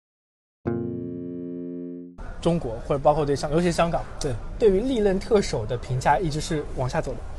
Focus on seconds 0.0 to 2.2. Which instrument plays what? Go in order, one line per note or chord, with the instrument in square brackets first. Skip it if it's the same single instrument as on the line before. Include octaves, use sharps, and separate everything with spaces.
[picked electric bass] F#1 A#2 [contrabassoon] F2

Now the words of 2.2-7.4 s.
中国或者包括对香，尤其是香港，对，对于历任特首的评价一直是往下走的，